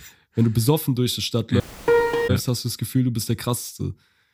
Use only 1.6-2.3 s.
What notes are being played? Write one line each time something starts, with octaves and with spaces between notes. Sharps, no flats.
A#4
A#4